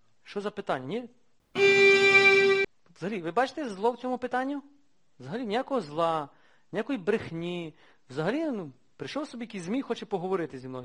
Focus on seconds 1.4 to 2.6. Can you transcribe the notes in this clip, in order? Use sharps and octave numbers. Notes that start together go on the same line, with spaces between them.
G4